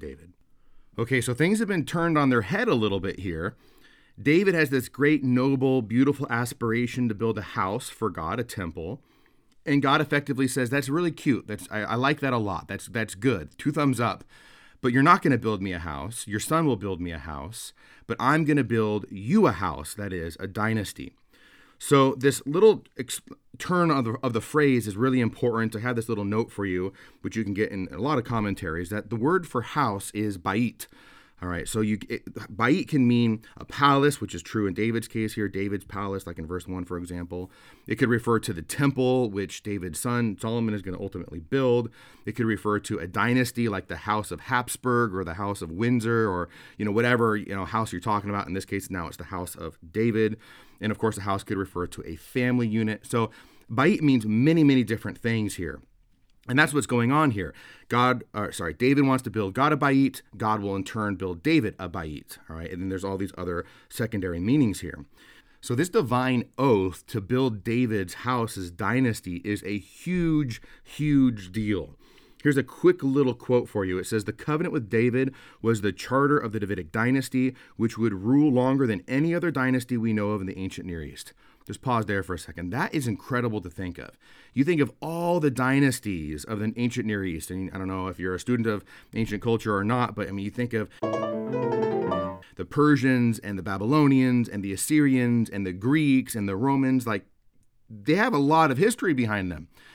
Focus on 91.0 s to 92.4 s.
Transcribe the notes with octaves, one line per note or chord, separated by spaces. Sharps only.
A2 C#5
C#5
A2
D5
A3
C3
B4
A#2 A#4
A4
A3
A4
F3 G4
A#4
F#2 D5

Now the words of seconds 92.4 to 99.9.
the Persians and the Babylonians and the Assyrians and the Greeks and the Romans, like they have a lot of history behind them.